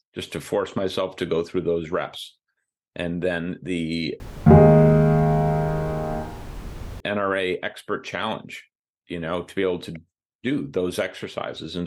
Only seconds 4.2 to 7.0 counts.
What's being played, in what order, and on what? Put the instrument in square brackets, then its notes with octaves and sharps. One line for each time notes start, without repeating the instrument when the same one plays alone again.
[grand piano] D#2 G#3